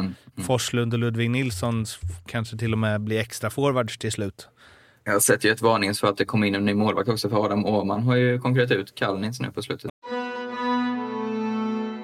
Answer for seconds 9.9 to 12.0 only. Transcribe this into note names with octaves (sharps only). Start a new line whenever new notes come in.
B2 B3 B4
B3 B4
A3 A4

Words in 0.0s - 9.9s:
Mm. Forslund och Ludvig Nilsson kanske till och med blir extra forwards till slut. Jag sett ju ett varnings för att det kom in en ny målvakt också för Adam Åhman har ju konkurrerat ut Kallnins nu på slutet.